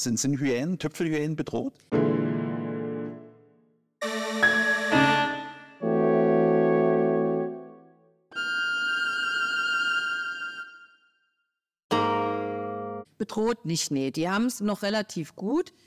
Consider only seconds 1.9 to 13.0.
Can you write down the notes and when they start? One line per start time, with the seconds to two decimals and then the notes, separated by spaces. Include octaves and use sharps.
1.92 A#2 D3 E3 G#3
4.01 A3 D5 A#6
4.43 G#6
4.92 C#3 D4 D#4
5.83 E3 A3 C4 F#4 G4 C#5
8.34 F6 G6
11.91 G#2 A#3 A#5